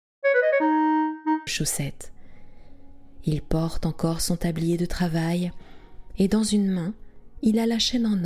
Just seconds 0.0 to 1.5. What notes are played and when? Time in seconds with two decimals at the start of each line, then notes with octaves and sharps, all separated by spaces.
0.24 C#5
0.34 B4
0.42 D#5
0.52 C#5
0.60 D#4
1.26 D#4